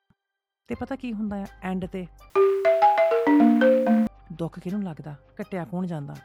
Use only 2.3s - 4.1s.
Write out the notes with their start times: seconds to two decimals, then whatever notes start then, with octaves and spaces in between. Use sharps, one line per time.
2.36 G4
2.65 E5
2.82 G#5
2.98 E5
3.11 A#4
3.27 D4
3.40 A#3
3.61 C5
3.87 A3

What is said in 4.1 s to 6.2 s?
ਦੁੱਖ ਕਿਹਨੂੰ ਲੱਗਦਾ? ਕੱਟਿਆ ਕੌਣ ਜਾਂਦਾ?